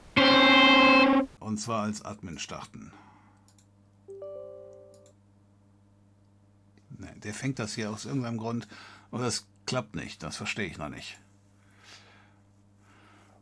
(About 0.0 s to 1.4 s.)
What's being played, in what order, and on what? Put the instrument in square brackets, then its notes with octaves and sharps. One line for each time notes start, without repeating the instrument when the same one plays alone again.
[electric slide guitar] C4 C#4 [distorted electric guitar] C5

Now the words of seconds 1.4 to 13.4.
Und zwar als Admin starten. Ne, der fängt das hier aus irgendeinem Grund. Und das klappt nicht. Das verstehe ich noch nicht.